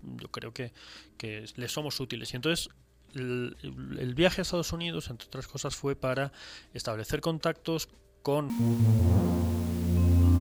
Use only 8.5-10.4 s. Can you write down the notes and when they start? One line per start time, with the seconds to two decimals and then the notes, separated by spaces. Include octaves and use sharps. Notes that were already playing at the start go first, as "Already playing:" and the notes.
Already playing: A#3
8.59 A#2
8.79 A2
8.98 F2
9.15 G2
9.19 F2
9.97 C4
10.24 D4